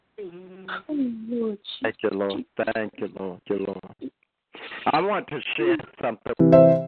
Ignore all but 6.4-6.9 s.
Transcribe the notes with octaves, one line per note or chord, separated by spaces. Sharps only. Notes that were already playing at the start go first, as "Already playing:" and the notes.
Already playing: C3 E3
C5 E5